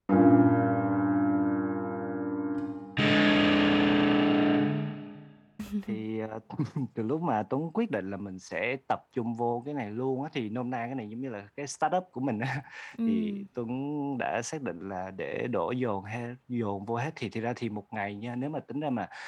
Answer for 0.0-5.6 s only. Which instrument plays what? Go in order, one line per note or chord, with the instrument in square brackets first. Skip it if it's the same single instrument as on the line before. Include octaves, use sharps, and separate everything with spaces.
[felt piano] G2 A#2 C#4
[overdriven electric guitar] D3 G#3